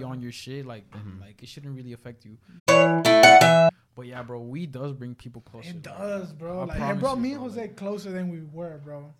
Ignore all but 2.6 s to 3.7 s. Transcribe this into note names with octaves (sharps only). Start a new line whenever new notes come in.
E3 C#5
A3 E4
F#5
E3 E5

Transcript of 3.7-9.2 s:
But yeah, bro, weed does bring people closer. It does, bro. I like, it brought you, me and Jose like- closer than we were, bro.